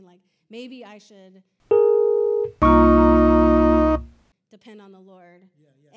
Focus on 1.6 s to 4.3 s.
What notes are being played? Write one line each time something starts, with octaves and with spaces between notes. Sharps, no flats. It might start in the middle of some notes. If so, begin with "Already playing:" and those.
G#4 A#4
C2 A#3 D#4 F4 C#6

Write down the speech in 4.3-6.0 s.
depend on the Lord yeah, yeah.